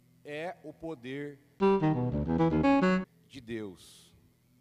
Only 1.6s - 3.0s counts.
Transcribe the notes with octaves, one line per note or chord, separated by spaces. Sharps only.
G3
D#3
B2
D2
E2
E3
D#2
C#4
F#3